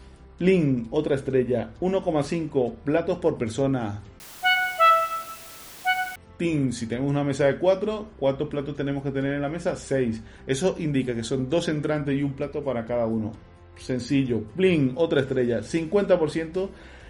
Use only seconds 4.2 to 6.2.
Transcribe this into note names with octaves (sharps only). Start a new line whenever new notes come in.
F#5
E5
F#5